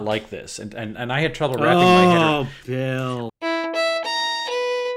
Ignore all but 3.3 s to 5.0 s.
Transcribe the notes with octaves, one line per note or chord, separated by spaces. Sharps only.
E4
E5
A#5
B4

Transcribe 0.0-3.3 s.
like this, and and, and I had trouble wrapping my head. Oh, Bill.